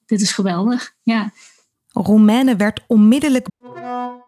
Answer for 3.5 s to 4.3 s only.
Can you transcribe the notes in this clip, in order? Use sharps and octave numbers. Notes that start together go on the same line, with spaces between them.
B3
C3
F4
B3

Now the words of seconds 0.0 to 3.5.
dit is geweldig. Ja. Romaine werd onmiddellijk